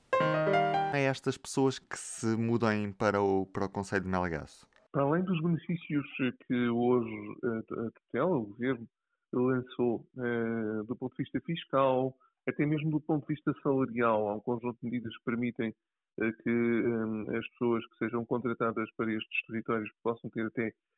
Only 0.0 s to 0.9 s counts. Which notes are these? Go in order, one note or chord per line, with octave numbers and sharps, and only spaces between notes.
C5
D#3
D#5
G3
F5
G5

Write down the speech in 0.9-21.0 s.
a estas pessoas que se mudem para o, para o Conselho de Melgaço? Para além dos benefícios que hoje a tutela, o governo, lançou eh, do ponto de vista fiscal, até mesmo do ponto de vista salarial, há um conjunto de medidas que permitem uh, que um, as pessoas que sejam contratadas para estes territórios possam ter até